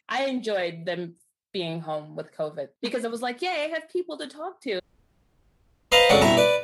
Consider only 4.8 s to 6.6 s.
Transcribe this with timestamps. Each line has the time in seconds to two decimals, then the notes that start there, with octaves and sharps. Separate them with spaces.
5.92 B4 C5 D#5 F5 A#5 B5
6.09 F2 C#3 F#3 G#3 D5 F#5
6.21 G2 B2 E4 E5 A#5
6.37 B4 D5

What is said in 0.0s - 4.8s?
I enjoyed them being home with COVID because it was like, yay, I have people to talk to.